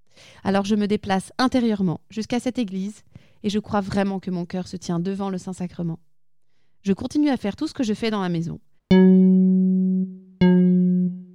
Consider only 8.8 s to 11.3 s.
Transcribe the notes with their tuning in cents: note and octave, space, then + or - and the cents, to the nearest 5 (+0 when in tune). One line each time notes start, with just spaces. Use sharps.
F#3 +15
F#3 -40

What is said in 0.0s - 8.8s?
Alors je me déplace intérieurement jusqu'à cette église, et je crois vraiment que mon cœur se tient devant le Saint-Sacrement. Je continue à faire tout ce que je fais dans la maison,